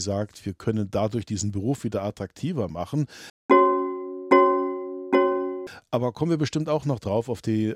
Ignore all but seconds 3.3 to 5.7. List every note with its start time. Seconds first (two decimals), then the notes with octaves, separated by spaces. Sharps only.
3.50 C#4 F#4 C#5
4.31 C#4 F#4 C#5
5.13 C#4 F#4 C#5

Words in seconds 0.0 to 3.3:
sagt, wir können dadurch diesen Beruf wieder attraktiver machen.